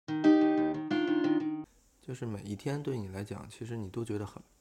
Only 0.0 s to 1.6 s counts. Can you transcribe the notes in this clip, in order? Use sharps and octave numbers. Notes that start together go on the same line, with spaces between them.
D#3
D#2 D#4 G4
D#2
D#2
D#3
D#3 D4 F4
D#3
D#3
D#3